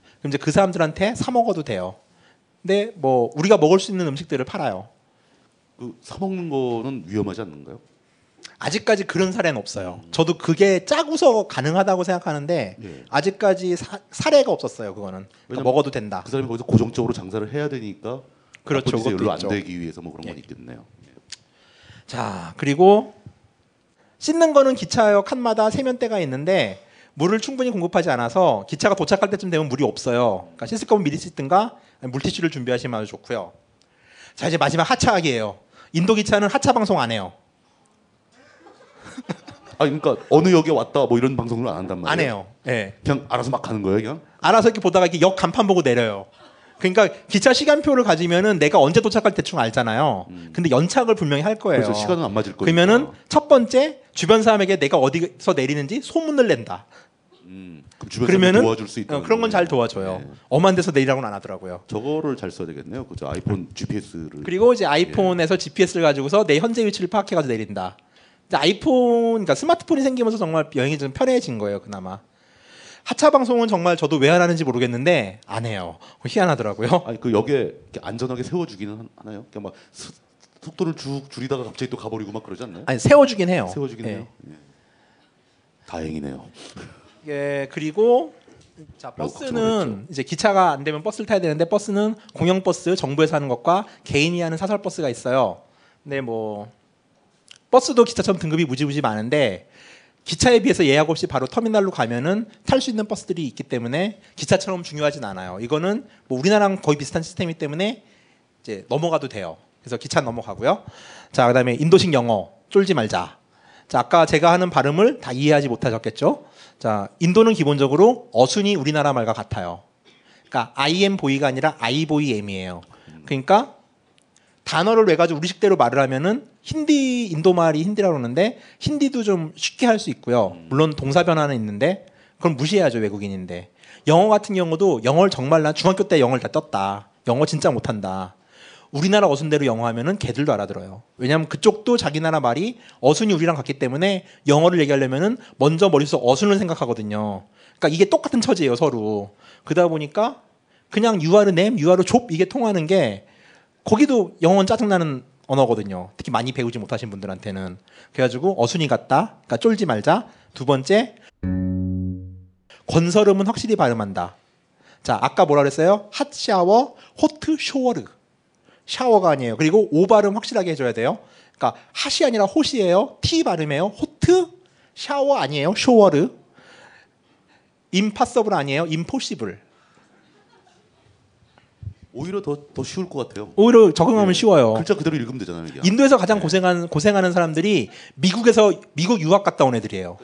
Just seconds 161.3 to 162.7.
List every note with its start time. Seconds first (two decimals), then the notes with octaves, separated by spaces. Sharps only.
161.43 F#2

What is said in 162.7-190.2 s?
권설음은 확실히 발음한다. 자 아까 뭐라 그랬어요? hot shower, hot shower. 샤워가 아니에요. 그리고 오 발음 확실하게 해줘야 돼요. 그러니까 hot이 아니라 hot이에요. T 발음이에요. hot shower 아니에요. shower. impossible 아니에요. impossible. 오히려 더, 더 쉬울 것 같아요. 오히려 적응하면 쉬워요. 글자 그대로 읽으면 되잖아요. 이게. 인도에서 가장 고생하는 고생하는 사람들이 미국에서 미국 유학 갔다 온 애들이에요.